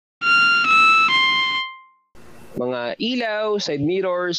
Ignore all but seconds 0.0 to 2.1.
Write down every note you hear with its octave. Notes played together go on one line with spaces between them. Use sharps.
F6
E6
C6